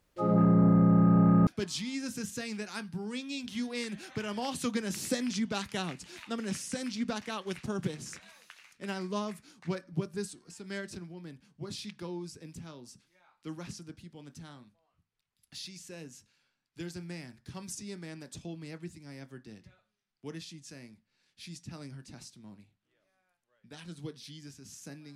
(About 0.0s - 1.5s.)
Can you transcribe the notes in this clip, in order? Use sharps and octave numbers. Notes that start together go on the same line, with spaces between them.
A#2 F3 G#3 C#4 G#4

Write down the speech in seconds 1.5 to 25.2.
But Jesus is saying that I'm bringing you in, but I'm also going to send you back out. I'm going to send you back out with purpose. And I love what, what this Samaritan woman, what she goes and tells the rest of the people in the town. She says, There's a man. Come see a man that told me everything I ever did. What is she saying? She's telling her testimony. That is what Jesus is sending